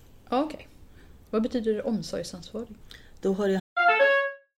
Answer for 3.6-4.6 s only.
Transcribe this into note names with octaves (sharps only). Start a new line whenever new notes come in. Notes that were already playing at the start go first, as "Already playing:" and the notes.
F5
A4
C#5